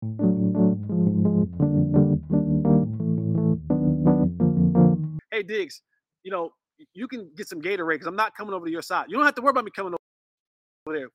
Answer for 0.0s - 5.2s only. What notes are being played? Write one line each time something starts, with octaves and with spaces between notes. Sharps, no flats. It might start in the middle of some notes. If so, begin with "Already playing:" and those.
A2
F#3 A3 D4
A2
F#3 A3 D4
G#2
F3 G#3
G#2
F3 G#3
F2
D3 G3 A#3 D4
F2
D3 G3 A#3 D4
D#2
D#3 G3 A#3 D4
D#2
D#3 G3 A#3 D4
A2
E3 A3
A2
E3 A3
D#2
D#3 F#3 B3 D4
D#2
D#3 F#3 B3 D4
F2
D3 F3 A#3
F2
D3 F3 A#3
D#3